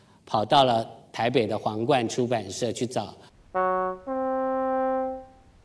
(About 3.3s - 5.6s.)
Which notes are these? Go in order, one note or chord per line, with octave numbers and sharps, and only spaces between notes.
F#3
C4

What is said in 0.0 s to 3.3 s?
跑到了台北的皇冠出版社去找